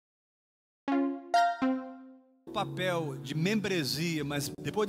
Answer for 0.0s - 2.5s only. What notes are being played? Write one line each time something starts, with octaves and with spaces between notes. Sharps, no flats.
C#4 F4
F5 A#5 G6 A#6
C4